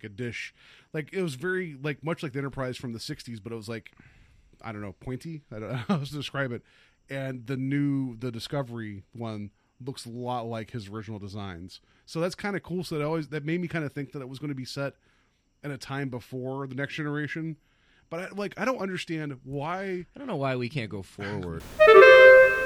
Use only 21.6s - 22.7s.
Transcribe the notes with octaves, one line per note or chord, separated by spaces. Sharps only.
D#5
A4
G4
C5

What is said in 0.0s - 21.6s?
a dish. Like it was very like much like the Enterprise from the '60s, but it was like I don't know pointy. I don't know how to describe it. And the new the Discovery one looks a lot like his original designs. So that's kind of cool. So that always that made me kind of think that it was going to be set in a time before the next generation. But I, like I don't understand why I don't know why we can't go forward.